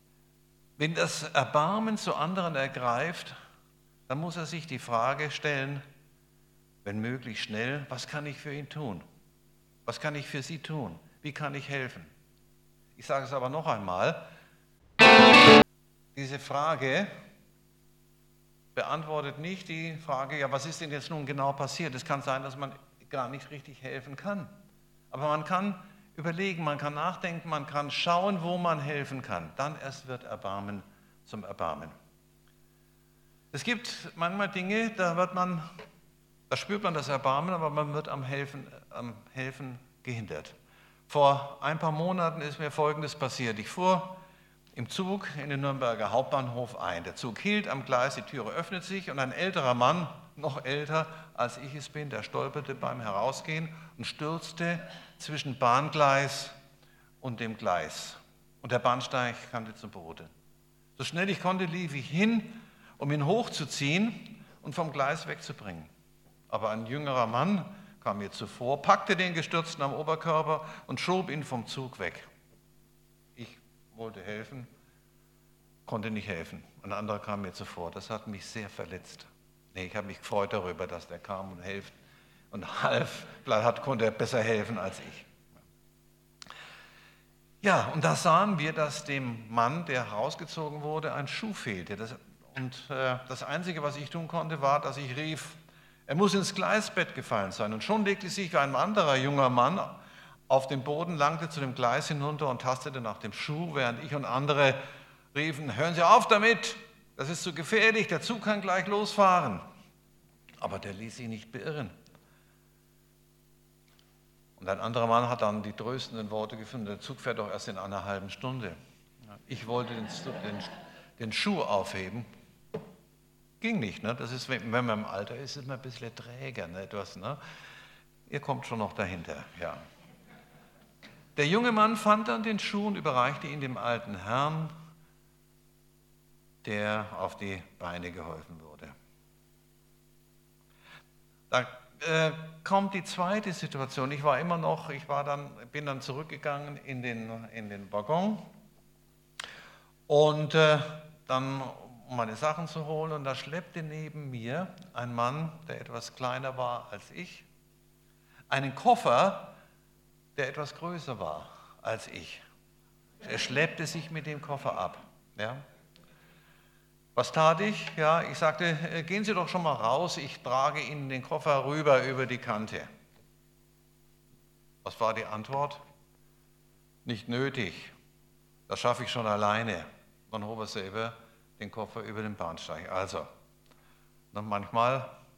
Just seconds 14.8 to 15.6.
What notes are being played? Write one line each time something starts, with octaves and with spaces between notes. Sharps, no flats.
A3 A#3 C4 F#4
B3
D4 C#5
D3 A3 G#4